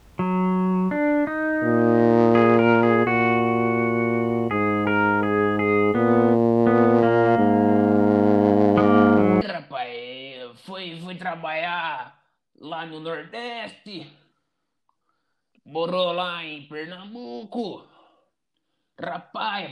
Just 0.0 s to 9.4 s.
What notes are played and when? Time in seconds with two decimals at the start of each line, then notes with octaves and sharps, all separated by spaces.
0.19 F#3
0.91 D4
1.27 D#4
1.63 A#2
2.35 G#4
2.59 A#4
2.83 G#4
3.07 A#2 F#4
4.51 G#2 G#4
4.87 A#4
5.23 G#4
5.59 G#4
5.95 A#2 B3
6.67 B3
7.03 A#3
7.38 G#2
8.78 G#3
8.83 A#3
9.18 F#3